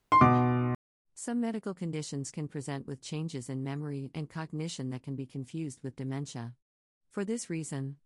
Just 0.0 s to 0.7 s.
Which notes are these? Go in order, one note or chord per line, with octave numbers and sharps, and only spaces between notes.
C6
B2 D6